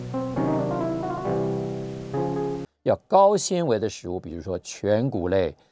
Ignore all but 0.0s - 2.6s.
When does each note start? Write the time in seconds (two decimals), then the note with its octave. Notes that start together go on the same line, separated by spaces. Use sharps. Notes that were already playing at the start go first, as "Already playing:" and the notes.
Already playing: B2 F#3
0.14 C4
0.36 C3 D#3 F#3 C#4
0.48 D#4
0.59 D4
0.71 F4
0.81 E4
1.03 F#4
1.10 F4
1.17 F#4
1.25 C3 E3 G3
2.14 C#3 F3 G#4
2.36 G#4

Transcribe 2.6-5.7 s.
要高纤维的食物，比如说全谷类、